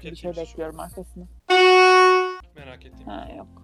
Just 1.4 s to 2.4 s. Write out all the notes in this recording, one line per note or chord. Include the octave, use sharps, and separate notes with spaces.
F#4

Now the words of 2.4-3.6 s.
Merak ettiğim. Ha yok.